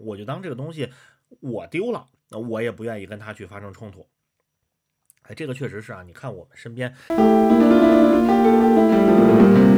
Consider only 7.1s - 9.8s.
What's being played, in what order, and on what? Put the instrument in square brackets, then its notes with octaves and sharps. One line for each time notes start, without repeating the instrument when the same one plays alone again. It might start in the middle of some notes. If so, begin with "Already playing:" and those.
Already playing: [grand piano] E4
[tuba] A3 [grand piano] G4
[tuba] A#3 [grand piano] E4
[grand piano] D4
F4
[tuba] A#3 [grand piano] E4
[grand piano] D4
E4
[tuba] A#3 [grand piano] F4
[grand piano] G4
A4
G4
[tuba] A3 [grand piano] E4
[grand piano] G3
F3
A#2
A2
[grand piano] A#2 [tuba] G3
[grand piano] C3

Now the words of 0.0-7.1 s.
我就当这个东西我丢了，那我也不愿意跟他去发生冲突。”哎，这个确实是啊！你看我们身边，